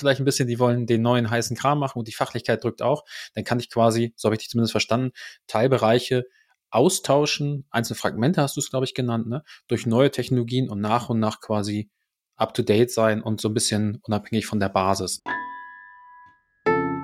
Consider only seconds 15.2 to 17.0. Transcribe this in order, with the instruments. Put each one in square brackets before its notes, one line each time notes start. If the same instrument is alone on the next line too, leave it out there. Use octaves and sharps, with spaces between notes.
[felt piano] B5 G#6 A6
[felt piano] F2 C#3 [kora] A4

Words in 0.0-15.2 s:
vielleicht ein bisschen, die wollen den neuen heißen Kram machen und die Fachlichkeit drückt auch. Dann kann ich quasi, so habe ich dich zumindest verstanden, Teilbereiche austauschen, einzelne Fragmente hast du es, glaube ich, genannt, ne? durch neue Technologien und nach und nach quasi up-to-date sein und so ein bisschen unabhängig von der Basis.